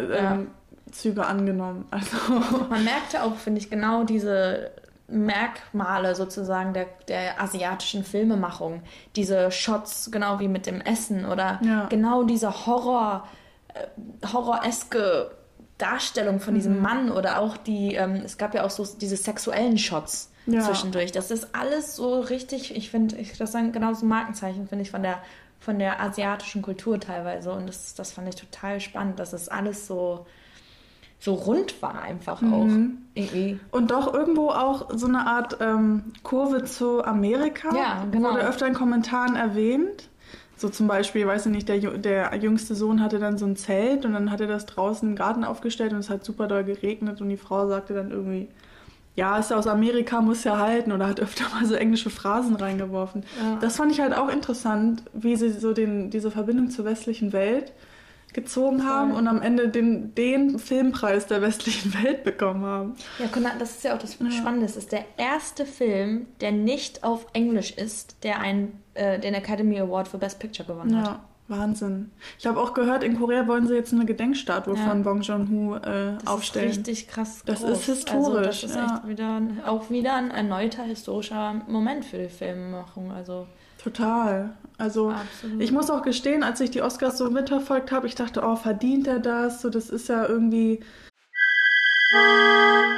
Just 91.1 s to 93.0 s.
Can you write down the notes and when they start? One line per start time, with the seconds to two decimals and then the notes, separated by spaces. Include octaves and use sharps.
91.35 G6 G#6 B6
92.13 A#3 G#4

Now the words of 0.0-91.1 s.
Ähm, Züge angenommen. Also man merkte auch, finde ich, genau diese Merkmale sozusagen der, der asiatischen Filmemachung. Diese Shots, genau wie mit dem Essen oder ja. genau diese Horror, äh, horroreske Darstellung von diesem mhm. Mann oder auch die, ähm, es gab ja auch so diese sexuellen Shots ja. zwischendurch. Das ist alles so richtig, ich finde, das ist genau so Markenzeichen, finde ich, von der, von der asiatischen Kultur teilweise. Und das, das fand ich total spannend, dass das alles so, so rund war einfach mhm. auch. Irgendwie. Und doch irgendwo auch so eine Art ähm, Kurve zu Amerika. Ja, genau. Wurde öfter in Kommentaren erwähnt. So zum Beispiel, weiß ich nicht, der, der jüngste Sohn hatte dann so ein Zelt und dann hat er das draußen im Garten aufgestellt und es hat super doll geregnet und die Frau sagte dann irgendwie, ja, ist ja aus Amerika, muss ja halten oder hat öfter mal so englische Phrasen reingeworfen. Ja. Das fand ich halt auch interessant, wie sie so den, diese Verbindung zur westlichen Welt gezogen haben und am Ende den, den Filmpreis der westlichen Welt bekommen haben. Ja, das ist ja auch das Spannende. Es ist der erste Film, der nicht auf Englisch ist, der einen, äh, den Academy Award für Best Picture gewonnen ja. hat. Wahnsinn. Ich habe auch gehört, in Korea wollen sie jetzt eine Gedenkstatue ja. von Bong Joon-ho äh, aufstellen. Das ist richtig krass. Das groß. ist historisch. Also das ist ja. echt wieder, auch wieder ein erneuter historischer Moment für die Filmemachung. Also Total. Also Absolut. ich muss auch gestehen, als ich die Oscars so mitverfolgt habe, ich dachte, oh, verdient er das? So, das ist ja irgendwie,